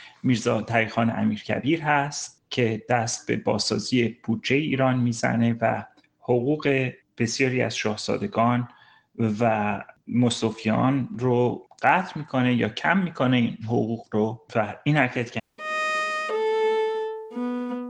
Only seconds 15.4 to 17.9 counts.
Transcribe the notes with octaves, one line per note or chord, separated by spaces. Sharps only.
D#5
A4
B3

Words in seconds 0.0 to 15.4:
میرزا تقیخان امیرکبیر هست که دست به بازسازی بودجه ایران می‌زنه و حقوق بسیاری از شاهزادگان و مصطفیان رو قطع می‌کنه یا کم می‌کنه این حقوق رو و این حرکت که